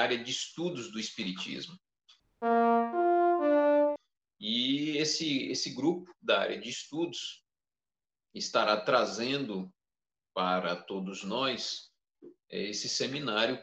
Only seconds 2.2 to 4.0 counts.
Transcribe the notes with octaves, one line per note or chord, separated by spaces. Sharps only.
A#3
F4
D4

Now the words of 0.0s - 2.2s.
área de estudos do Espiritismo.